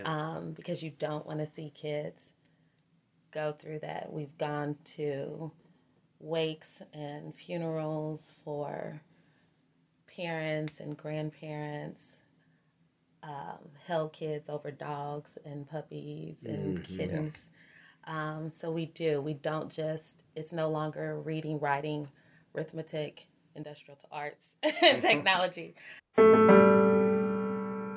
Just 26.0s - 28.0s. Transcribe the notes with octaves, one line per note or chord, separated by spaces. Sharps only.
A3
A3
G3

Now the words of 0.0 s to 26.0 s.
um, because you don't want to see kids go through that. We've gone to wakes and funerals for parents and grandparents, um, held kids over dogs and puppies and kittens. Um, so we do. We don't just, it's no longer reading, writing, arithmetic, industrial to arts, technology.